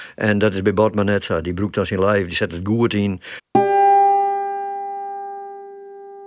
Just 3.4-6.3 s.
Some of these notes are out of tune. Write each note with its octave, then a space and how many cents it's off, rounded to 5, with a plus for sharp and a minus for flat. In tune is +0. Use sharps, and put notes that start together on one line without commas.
G4 +25